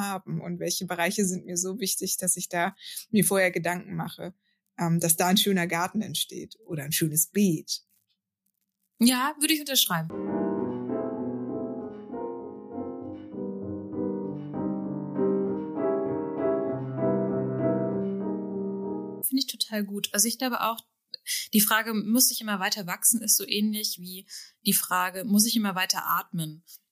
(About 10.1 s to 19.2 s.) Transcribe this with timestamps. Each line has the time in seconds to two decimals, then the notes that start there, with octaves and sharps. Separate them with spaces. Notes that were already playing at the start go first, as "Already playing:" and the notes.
Already playing: G#2 G3 A#3
10.26 E3 G3 A#3 D4
10.57 B2
10.87 G#3 C4 E4 A4
11.17 B2
11.48 G#3 C4 E4 A4
11.79 G#3
12.09 C4 F4 A#4
12.39 G#3
12.70 C4 F4 A#4
13.01 G#2
13.31 D#3 G3 B3
13.62 G#2
13.92 D#3 G3 B3
14.22 D3
14.54 G3 C4 D#4 G4
14.83 D3
15.14 G3 C4 D#4 G4
15.45 D#3
15.75 G#3 C#4 E4 G4
16.06 D#3
16.36 G#3 C#4 E4 G4
16.66 C3
16.97 D#3 G3 B3 E4
17.28 C3
17.58 D#3 G3 B3 E4
17.89 G3
18.20 A#3 D#4 G#4
18.50 G3
18.80 A#3 D#4 G#4